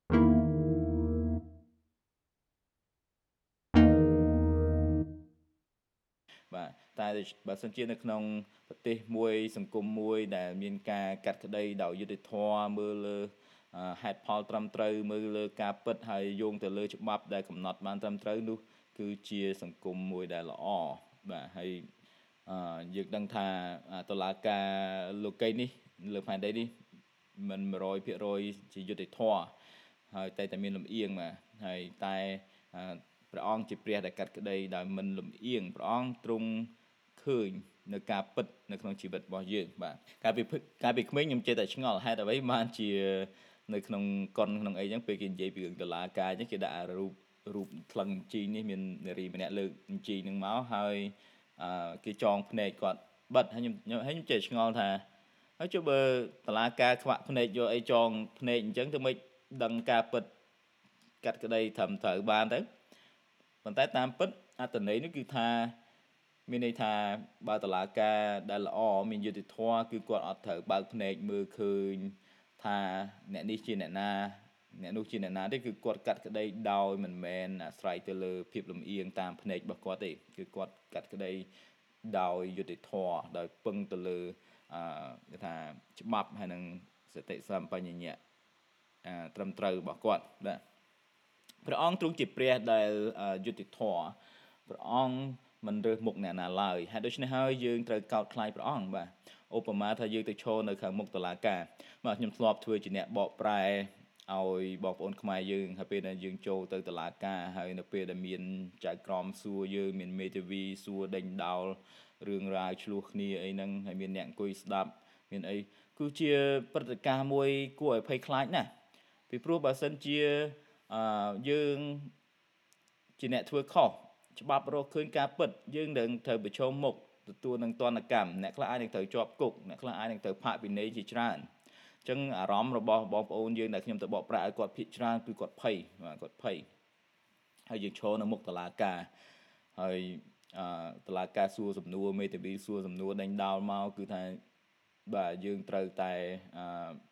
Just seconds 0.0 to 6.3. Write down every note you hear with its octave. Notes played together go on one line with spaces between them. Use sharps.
E2 D#3 A#3 E4
E2 D#3 A#3 D#4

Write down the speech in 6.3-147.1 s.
បាទតែបើសិនជានៅក្នុងប្រទេសមួយ សង្គមមួយ ដែលមានការកាត់ក្តីដោយយុត្តិធម៌មើលលើហេតុផលត្រឹមត្រូវមើលលើការពិតហើយយោងទៅលើច្បាប់ដែលកំណត់បានត្រឹមត្រូវនោះគឺជាសង្គមមួយដែលល្អបាទហើយយើងដឹងថាតឡាការលោកីនេះលើផែនដីនេះមិន 100%ជាយុត្តិធម៌ ហើយតែតែមានលំអៀងបាទ ហើយតែព្រះអង្គជាព្រះដែលកាត់ក្តីដោយមិនលំអៀងព្រះអង្គទ្រង់ឃើញនៅការពិតនៅក្នុងជីវិតរបស់យើងបាទកាលពីកាលពីក្មេងខ្ញុំចេះតែឆ្ងល់ហេតុអ្វីបានជានៅក្នុងកុនក្នុងអីចឹងពេលគេនិយាយពីរឿងដុល្លារកាយចឹងគេដាក់រូបរូបក្លឹងជីនេះមាននារីម្នាក់លើកជីនឹងមកហើយអឺគេចងភ្នែកគាត់បិទហើយខ្ញុំហើយខ្ញុំចេះឆ្ងល់ថាហើយចុះបើតឡាការខ្វាក់ភ្នែកយកអីចងភ្នែកអញ្ចឹងទៅមិនដឹងការពិតកាត់ក្តីត្រឹមត្រូវបានទៅប៉ុន្តែតាមពិតអត្តន័យនេះគឺថាមានន័យថាបើតឡាការដែលល្អមានយុត្តិធម៌គឺគាត់អត់ត្រូវបើកភ្នែកមើលឃើញថាអ្នកនេះជាអ្នកណាអ្នកនោះជាអ្នកណាទេគឺគាត់កាត់ក្តីដោយមិនមែនអាស្រ័យទៅលើភាពលំអៀងតាមភ្នែករបស់គាត់ទេគឺគាត់កាត់ក្តីដោយយុត្តិធម៌ដោយពឹងទៅលើអឺគេថាច្បាប់ហើយនឹងសតិសម្បញ្ញៈត្រឹមត្រូវរបស់គាត់បាទព្រះអង្គទ្រង់ជាព្រះដែលយុត្តិធម៌ព្រះអង្គមិនរើសមុខអ្នកណាឡើយហើយដូច្នេះហើយយើងត្រូវកោតខ្លាចព្រះអង្គបាទឧបមាថាយើងទៅឈរនៅខាងមុខតុលាការបាទខ្ញុំធ្លាប់ធ្វើជាអ្នកបកប្រែឲ្យបងប្អូនខ្មែរយើងហើយពេលដែលយើងចូលទៅតុលាការហើយនៅពេលដែលមានចៅក្រមសួរយើងមានមេធាវីសួរដេញដោលរឿងរ៉ាវឆ្លោះគ្នាអីហ្នឹងហើយមានអ្នកអង្គុយស្ដាប់មានអីគឺជាព្រឹត្តិការណ៍មួយគួរឲ្យភ័យខ្លាចណាស់ពីព្រោះបើសិនជាអឺយើងជាអ្នកធ្វើខុសច្បាប់រកឃើញការពិតយើងនឹងត្រូវប្រឈមមុខទទួលនឹងទណ្ឌកម្មអ្នកខ្លះអាចនឹងត្រូវជាប់គុកអ្នកខ្លះអាចនឹងត្រូវផាកពិន័យជាច្រើនអញ្ចឹងអារម្មណ៍របស់បងប្អូនយើងដែលខ្ញុំទៅបកប្រាស់ឲ្យគាត់ភាកច្រើនគឺគាត់ភ័យបាទគាត់ភ័យហើយយើងឈរនៅមុខតុលាការហើយអឺតុលាការសួរសំណួរមេធាវីសួរសំណួរដេញដោលមកគឺថាបាទយើងត្រូវតែអឺ